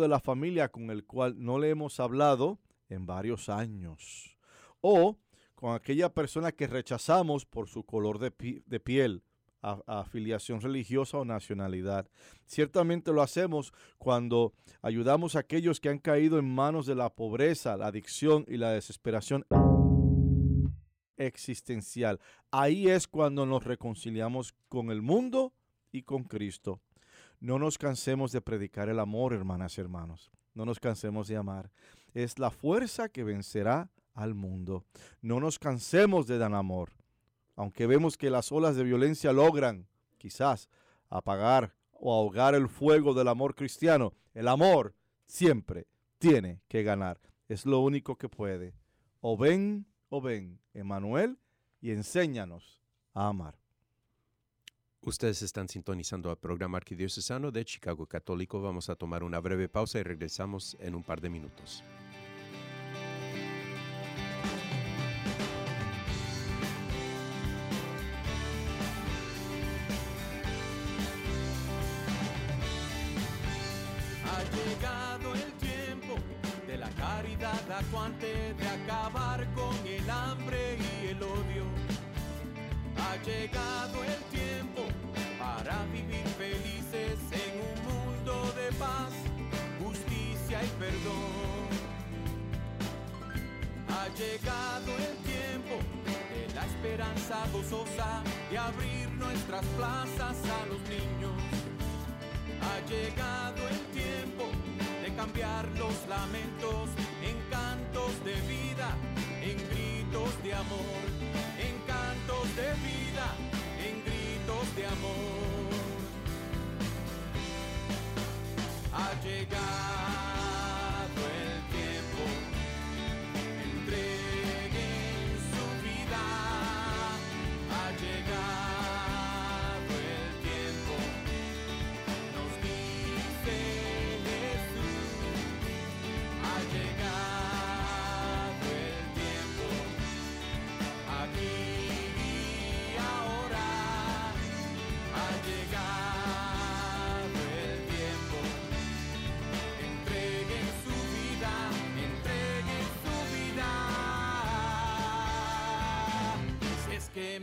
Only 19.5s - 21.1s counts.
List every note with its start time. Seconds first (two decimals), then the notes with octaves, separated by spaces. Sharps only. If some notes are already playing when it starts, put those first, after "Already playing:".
19.51 C2 F2 C#3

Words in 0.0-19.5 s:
de la familia con el cual no le hemos hablado en varios años. O con aquella persona que rechazamos por su color de, piel, afiliación religiosa o nacionalidad. Ciertamente lo hacemos cuando ayudamos a aquellos que han caído en manos de la pobreza, la adicción y la desesperación